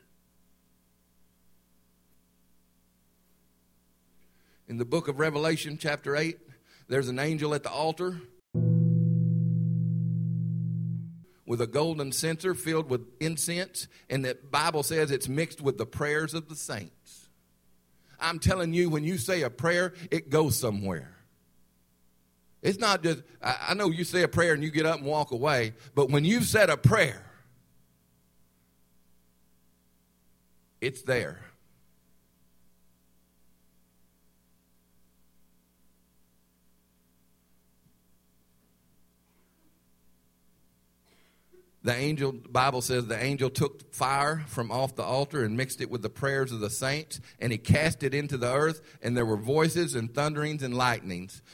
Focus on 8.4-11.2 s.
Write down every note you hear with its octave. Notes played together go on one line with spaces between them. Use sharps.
A#2 E3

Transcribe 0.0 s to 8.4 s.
In the book of Revelation, chapter 8, there's an angel at the altar